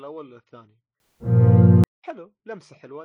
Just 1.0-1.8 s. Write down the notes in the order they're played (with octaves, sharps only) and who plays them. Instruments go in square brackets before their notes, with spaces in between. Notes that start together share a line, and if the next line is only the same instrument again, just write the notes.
[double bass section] G2 A#2 F3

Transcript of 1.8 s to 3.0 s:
حلو لمسة حلوة